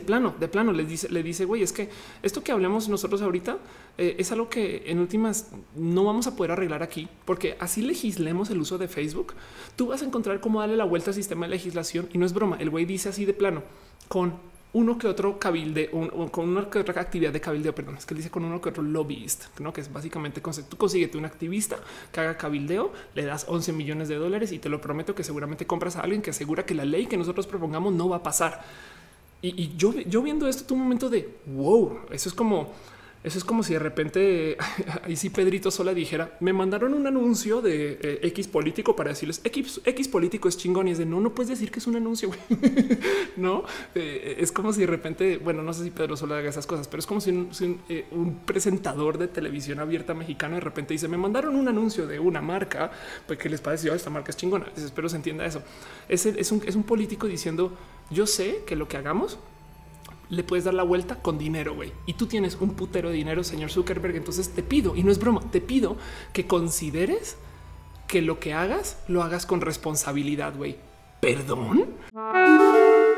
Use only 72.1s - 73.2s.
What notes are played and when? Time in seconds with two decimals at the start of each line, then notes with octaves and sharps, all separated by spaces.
72.14 A3
72.33 F#4
72.46 D#4
72.58 G4 A4
72.73 A4 F5